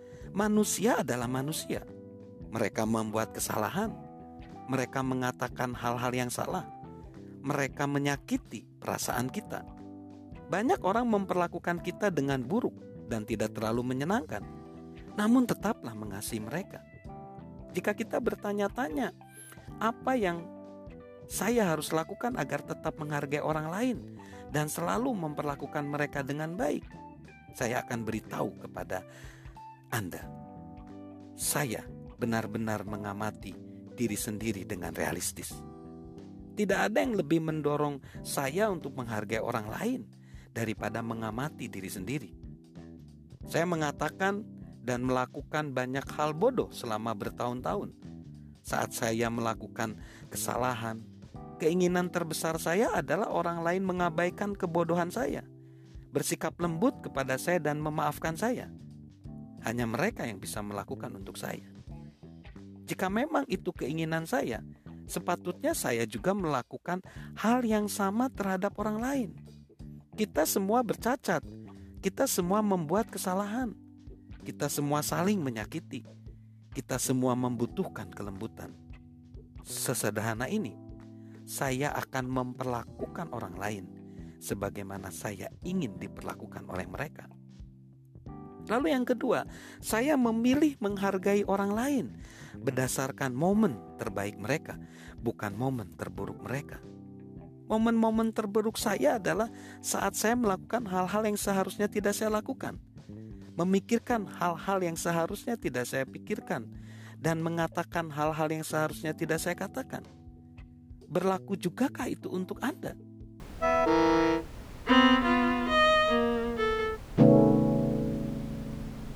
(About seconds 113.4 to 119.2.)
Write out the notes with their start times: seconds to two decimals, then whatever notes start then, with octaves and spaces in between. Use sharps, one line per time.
113.62 B3 E5
113.86 E3 A#4
114.87 B3 C4
115.24 B3 F4
115.69 D#5
116.08 A#3
116.57 A4
117.18 C3 D#3 A3 B3 C#4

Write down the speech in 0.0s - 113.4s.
manusia adalah manusia. Mereka membuat kesalahan, mereka mengatakan hal-hal yang salah, mereka menyakiti perasaan kita. Banyak orang memperlakukan kita dengan buruk dan tidak terlalu menyenangkan, namun tetaplah mengasihi mereka. Jika kita bertanya-tanya, apa yang saya harus lakukan agar tetap menghargai orang lain dan selalu memperlakukan mereka dengan baik? Saya akan beritahu kepada Anda. Saya benar-benar mengamati diri sendiri dengan realistis. Tidak ada yang lebih mendorong saya untuk menghargai orang lain daripada mengamati diri sendiri. Saya mengatakan dan melakukan banyak hal bodoh selama bertahun-tahun. Saat saya melakukan kesalahan, keinginan terbesar saya adalah orang lain mengabaikan kebodohan saya, bersikap lembut kepada saya dan memaafkan saya. Hanya mereka yang bisa melakukan untuk saya. Jika memang itu keinginan saya, sepatutnya saya juga melakukan hal yang sama terhadap orang lain. Kita semua bercacat, kita semua membuat kesalahan, kita semua saling menyakiti, kita semua membutuhkan kelembutan. Sesederhana ini, saya akan memperlakukan orang lain sebagaimana saya ingin diperlakukan oleh mereka. Lalu yang kedua, saya memilih menghargai orang lain berdasarkan momen terbaik mereka, bukan momen terburuk mereka. Momen-momen terburuk saya adalah saat saya melakukan hal-hal yang seharusnya tidak saya lakukan. Memikirkan hal-hal yang seharusnya tidak saya pikirkan dan mengatakan hal-hal yang seharusnya tidak saya katakan. Berlaku jugakah itu untuk Anda?